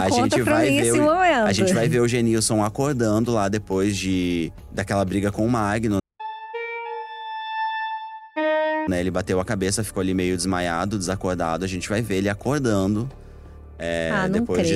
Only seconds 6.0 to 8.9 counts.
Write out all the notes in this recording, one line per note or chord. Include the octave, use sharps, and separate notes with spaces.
A5
A#4
A5
D#4